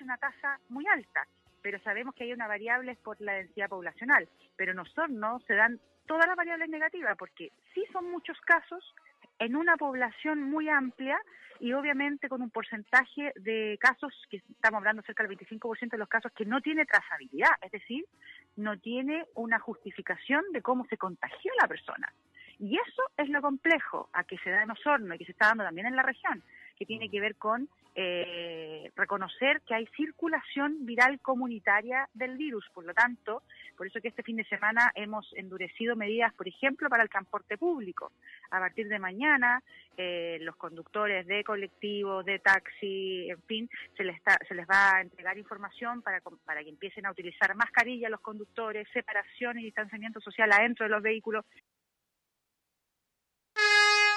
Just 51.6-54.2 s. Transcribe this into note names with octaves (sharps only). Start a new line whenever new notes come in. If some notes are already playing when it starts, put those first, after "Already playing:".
G#4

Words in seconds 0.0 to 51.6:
una tasa muy alta, pero sabemos que hay una variable por la densidad poblacional, pero nosotros no se dan todas las variables negativas, porque sí son muchos casos, en una población muy amplia y obviamente con un porcentaje de casos, que estamos hablando cerca del 25% de los casos, que no tiene trazabilidad, es decir, no tiene una justificación de cómo se contagió la persona. Y eso es lo complejo a que se da en Osorno y que se está dando también en la región, que tiene que ver con eh, reconocer que hay circulación viral comunitaria del virus. Por lo tanto, por eso que este fin de semana hemos endurecido medidas, por ejemplo, para el transporte público. A partir de mañana, eh, los conductores de colectivos, de taxi, en fin, se les, se les va a entregar información para, para que empiecen a utilizar mascarilla los conductores, separación y distanciamiento social adentro de los vehículos.